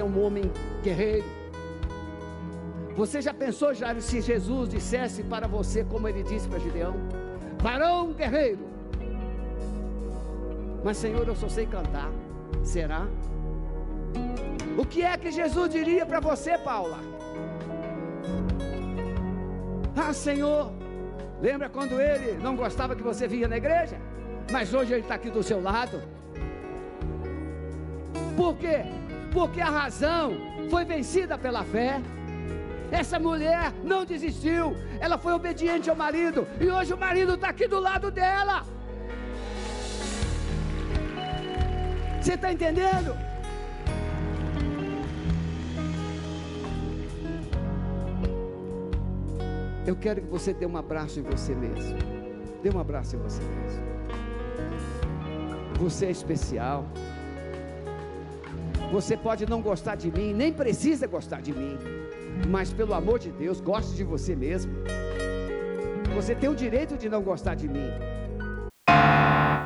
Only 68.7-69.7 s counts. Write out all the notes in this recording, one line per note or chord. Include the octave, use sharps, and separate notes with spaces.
G#1 D2 F5 C6 D#7